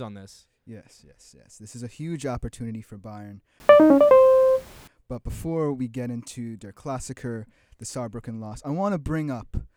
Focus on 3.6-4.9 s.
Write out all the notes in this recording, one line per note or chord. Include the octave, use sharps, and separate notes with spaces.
D5
D#4
C#4
D5
C5